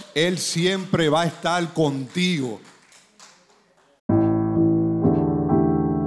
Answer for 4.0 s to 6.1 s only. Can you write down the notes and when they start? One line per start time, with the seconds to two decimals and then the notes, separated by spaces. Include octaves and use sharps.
4.09 A1 A2 E3
4.55 A1 A2 E3
5.02 E2 D3 A3 E4 G4
5.49 E2 D3 A3 E4 G4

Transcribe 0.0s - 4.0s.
Él siempre va a estar contigo.